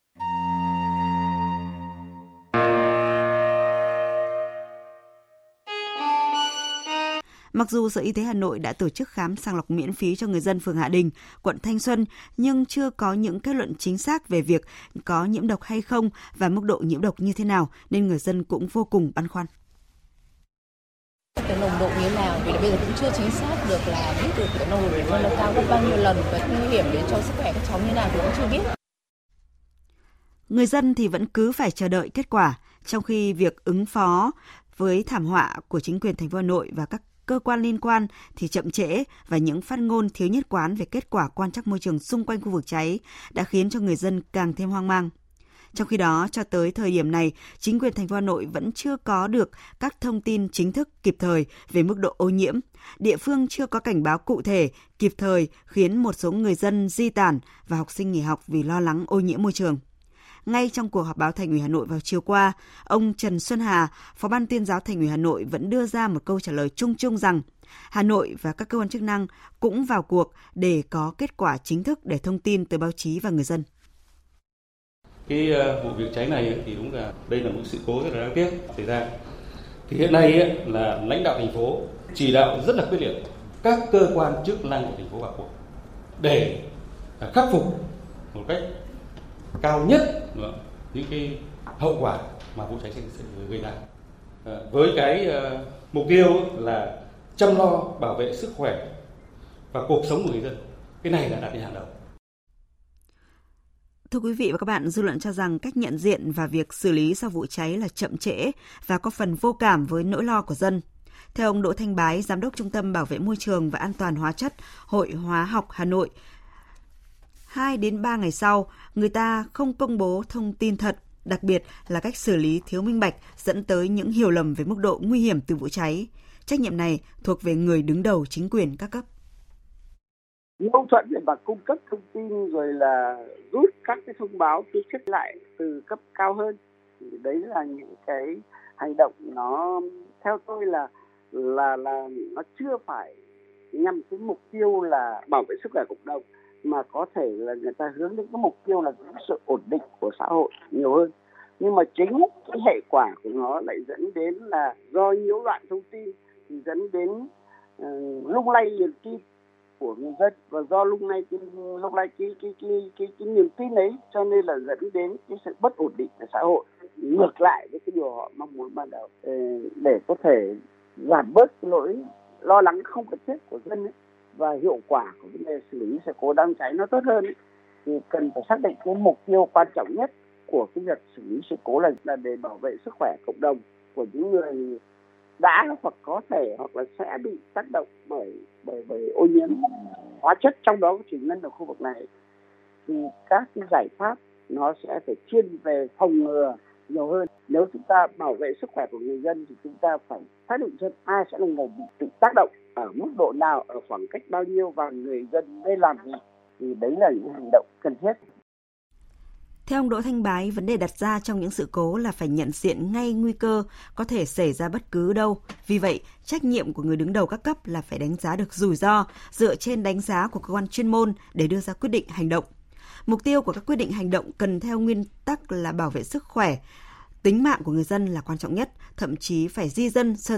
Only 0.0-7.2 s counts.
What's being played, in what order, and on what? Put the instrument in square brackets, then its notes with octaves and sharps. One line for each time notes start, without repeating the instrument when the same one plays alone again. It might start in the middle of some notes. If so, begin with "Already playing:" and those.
[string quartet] F2 [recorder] A#5
[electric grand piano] A#2 [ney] D#5
[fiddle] G#4
D4
F#6
D#4